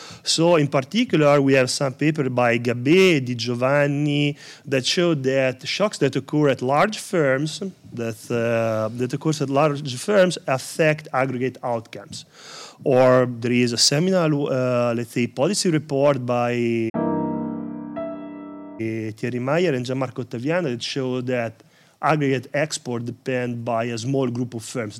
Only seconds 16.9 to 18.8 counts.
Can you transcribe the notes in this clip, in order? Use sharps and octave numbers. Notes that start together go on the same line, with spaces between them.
G2 E3 A#3 D#4 E5
E5